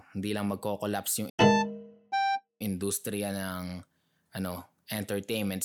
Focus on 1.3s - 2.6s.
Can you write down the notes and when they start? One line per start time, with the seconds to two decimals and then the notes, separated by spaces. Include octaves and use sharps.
1.39 G2 D#3 G#3 B3 E4 A5
2.13 G5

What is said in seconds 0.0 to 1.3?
hindi lang magko-collapse yung